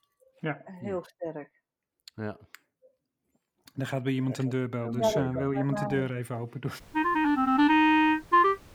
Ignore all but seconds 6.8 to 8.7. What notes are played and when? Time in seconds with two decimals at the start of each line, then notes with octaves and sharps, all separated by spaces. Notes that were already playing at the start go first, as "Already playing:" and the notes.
6.95 D#4
7.04 F4
7.15 D#4
7.25 D4
7.36 C4
7.47 C4
7.58 D4
7.69 D#4
8.33 F4
8.44 G4